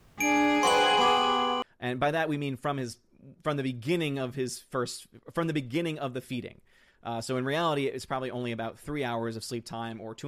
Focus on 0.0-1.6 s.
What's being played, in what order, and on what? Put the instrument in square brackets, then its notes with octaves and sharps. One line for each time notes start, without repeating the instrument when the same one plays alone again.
[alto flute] D4 [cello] G#4 [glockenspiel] D7
[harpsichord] C4 F#4 B4 [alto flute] F#5 [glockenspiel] C6 F#7
[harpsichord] B3 G4 [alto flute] F#5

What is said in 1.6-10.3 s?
and by that we mean from his from the beginning of his first from the beginning of the feeding. Uh, so in reality, it's probably only about three hours of sleep time or two